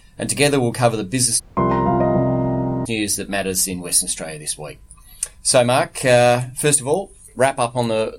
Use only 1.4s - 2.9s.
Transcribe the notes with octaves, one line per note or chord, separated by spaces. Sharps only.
C2 C3 F3 C6
A#5
C2 C3 F3 F5
D#5
C2 C3 F3